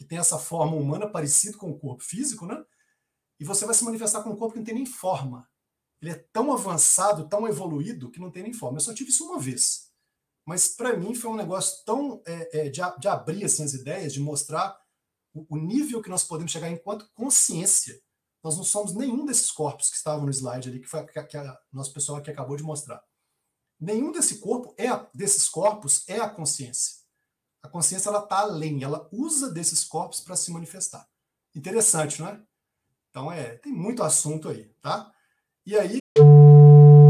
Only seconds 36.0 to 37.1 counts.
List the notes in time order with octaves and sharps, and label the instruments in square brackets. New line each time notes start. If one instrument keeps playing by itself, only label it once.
[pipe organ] D3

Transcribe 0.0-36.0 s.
tem essa forma humana parecida com o corpo físico, né? E você vai se manifestar com um corpo que não tem nem forma. Ele é tão avançado, tão evoluído, que não tem nem forma. Eu só tive isso uma vez. Mas para mim foi um negócio tão é, é, de, de, abrir assim, as ideias, de mostrar o, o nível que nós podemos chegar enquanto consciência. Nós não somos nenhum desses corpos que estavam no slide ali, que, foi, que, que a nosso pessoal aqui acabou de mostrar. Nenhum desse corpo é a, desses corpos é a consciência. A consciência ela está além, ela usa desses corpos para se manifestar. Interessante, não é? Então é, tem muito assunto aí, tá? E aí